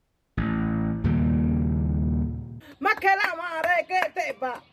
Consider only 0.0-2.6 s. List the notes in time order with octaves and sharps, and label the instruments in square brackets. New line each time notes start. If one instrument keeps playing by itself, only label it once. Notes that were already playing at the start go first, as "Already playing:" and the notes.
[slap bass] A1
D#2 A#2 C#3 G3